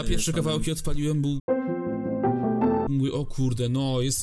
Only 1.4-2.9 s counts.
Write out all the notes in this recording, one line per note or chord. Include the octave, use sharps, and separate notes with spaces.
B3 C4 C5
F3
A1
A1
B2 G4 G5
A3
E2 A4 A5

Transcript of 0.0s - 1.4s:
e, pierwsze fanem- kawałki odpaliłem, był,